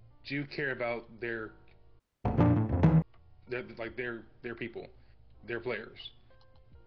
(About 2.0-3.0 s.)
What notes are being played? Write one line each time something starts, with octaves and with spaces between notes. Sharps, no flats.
E1 A1
F2 A#2 F3 D4
A2
D1 F2
C#2 D#3 E3